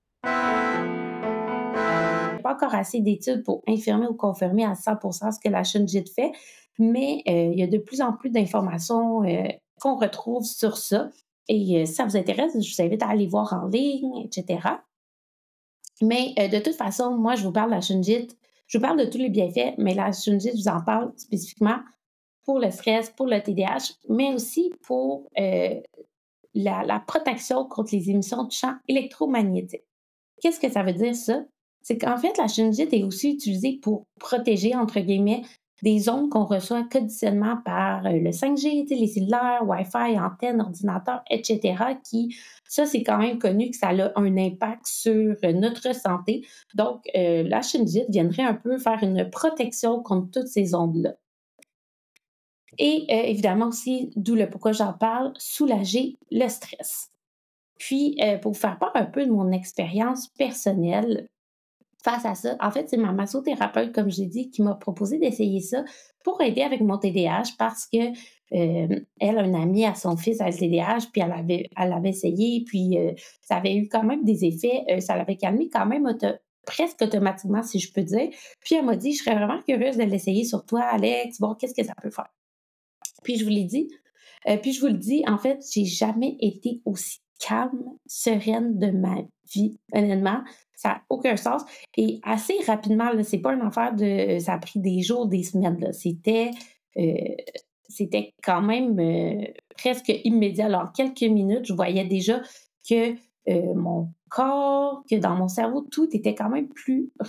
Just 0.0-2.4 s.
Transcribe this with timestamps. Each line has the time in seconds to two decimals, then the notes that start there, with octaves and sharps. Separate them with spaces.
0.24 B3 C4 E4 B4 E5
0.42 B3
0.48 A3
0.73 F3
1.23 A3
1.48 B3
1.73 A3 C4 E4 B4 E5
1.88 E3
1.98 F3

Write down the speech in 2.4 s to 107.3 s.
pas encore assez d'études pour infirmer ou confirmer à 100% ce que la Shunjit fait, mais euh, il y a de plus en plus d'informations euh, qu'on retrouve sur ça. Et si ça vous intéresse, je vous invite à aller voir en ligne, etc. Mais de toute façon, moi, je vous parle de la Shunjit. Je vous parle de tous les bienfaits, mais la Shunjit, je vous en parle spécifiquement pour le stress, pour le TDAH, mais aussi pour euh, la, protection contre les émissions de champs électromagnétiques. Qu'est-ce que ça veut dire ça? C'est qu'en fait, la chenillite est aussi utilisée pour protéger, entre guillemets, des ondes qu'on reçoit quotidiennement par euh, le 5G, les cellulaires, Wi-Fi, antennes, ordinateurs, etc., qui, ça, c'est quand même connu que ça a un impact sur euh, notre santé. Donc, la chenillite viendrait un peu faire une protection contre toutes ces ondes-là. Et euh, évidemment aussi, d'où le pourquoi j'en parle, soulager le stress. Puis, euh, pour vous faire part un peu de mon expérience personnelle face à ça, en fait, c'est ma massothérapeute, comme j'ai dit, qui m'a proposé d'essayer ça pour aider avec mon TDAH parce que euh, elle a une amie à son fils a le TDAH, puis elle avait, elle avait essayé, puis ça avait eu quand même des effets, ça l'avait calmé quand même presque automatiquement, si je peux dire. Puis elle m'a dit, je serais vraiment curieuse de l'essayer sur toi, Alex, voir qu'est-ce que ça peut faire. Puis je vous l'ai dit. Euh, puis je vous le dis, en fait, j'ai jamais été aussi calme, sereine de ma vie. Honnêtement, ça n'a aucun sens. Et assez rapidement, c'est pas une affaire de. Ça a pris des jours, des semaines. C'était. Euh, c'était quand même euh, presque immédiat. Alors, quelques minutes, je voyais déjà que mon corps, que dans mon cerveau, tout était quand même plus